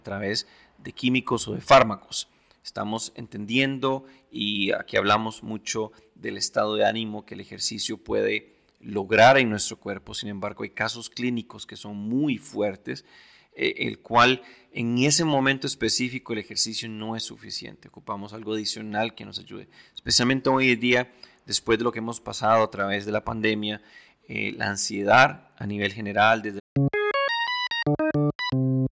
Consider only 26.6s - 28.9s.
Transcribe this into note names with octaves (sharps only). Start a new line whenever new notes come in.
C#3
G#4
C#5
A#5
B5
A#5
D3
D#4
D3
B5
C3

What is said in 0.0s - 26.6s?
través de químicos o de fármacos. Estamos entendiendo y aquí hablamos mucho del estado de ánimo que el ejercicio puede lograr en nuestro cuerpo. Sin embargo, hay casos clínicos que son muy fuertes, eh, el cual en ese momento específico el ejercicio no es suficiente. Ocupamos algo adicional que nos ayude, especialmente hoy en día, después de lo que hemos pasado a través de la pandemia eh, la ansiedad a nivel general, desde